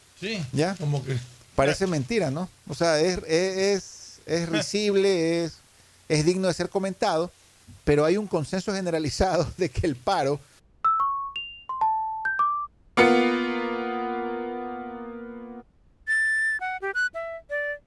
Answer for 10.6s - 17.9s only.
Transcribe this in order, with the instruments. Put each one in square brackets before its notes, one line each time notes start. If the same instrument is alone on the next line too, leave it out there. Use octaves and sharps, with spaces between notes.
[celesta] E6
C#6
F7
C6
A5
G6
D6
[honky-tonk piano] A#3 B3 F4 C#7
[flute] A6
F#5
G4
F#6
E5
D5